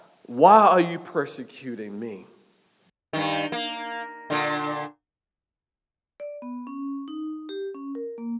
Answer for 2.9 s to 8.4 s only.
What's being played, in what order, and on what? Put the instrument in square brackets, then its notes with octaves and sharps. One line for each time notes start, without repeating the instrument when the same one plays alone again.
[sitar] G2 D#3
A#3
A#2 D3
[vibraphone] D5
B3
C#4
D#4
G4
C#4
A#4
A#3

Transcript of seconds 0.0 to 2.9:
why are you persecuting me?